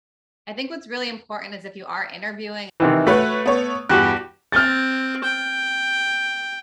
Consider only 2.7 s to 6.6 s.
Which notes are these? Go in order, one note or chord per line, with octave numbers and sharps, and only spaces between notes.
C3 D#3 E3
A3 F#4 B4 C#5
B3 C#5
E2 G2 F#4 G4 F#6
C4 F6 A6
G5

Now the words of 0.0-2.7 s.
I think what's really important is if you are interviewing